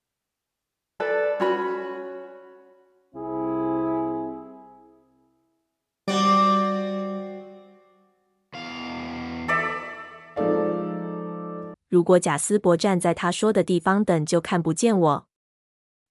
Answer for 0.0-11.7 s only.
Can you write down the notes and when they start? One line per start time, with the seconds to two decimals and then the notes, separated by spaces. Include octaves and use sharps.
1.00 A4 B4 D5
1.40 C#4 F#4 B5
3.15 C2 C4 E4 G#4
6.08 G3 C4 F#4 D5
8.54 E2 F5
9.48 A4 D5 E5
10.36 F3 G#3 D#4 A4 D5 F5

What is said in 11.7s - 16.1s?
如果贾斯伯站在他说的地方等，就看不见我。